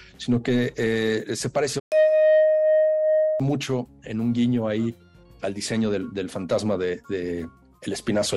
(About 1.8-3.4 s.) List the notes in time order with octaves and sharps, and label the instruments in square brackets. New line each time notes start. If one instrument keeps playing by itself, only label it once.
[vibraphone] D#5